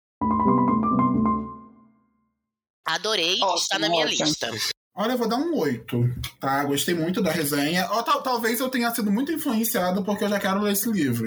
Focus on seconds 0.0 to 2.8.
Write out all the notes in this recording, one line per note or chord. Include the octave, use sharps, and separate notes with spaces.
D2 B5
C6
B5
C3 G3 B3 C6
B5
D2 C6
D6
C3 G3 B3
C6
D2
C6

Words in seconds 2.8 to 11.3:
Adorei, ótimo, está na minha ótimo. lista. Olha, eu vou dar um 8, tá? Gostei muito da resenha. Ou, tal, talvez eu tenha sido muito influenciado porque eu já quero ler esse livro.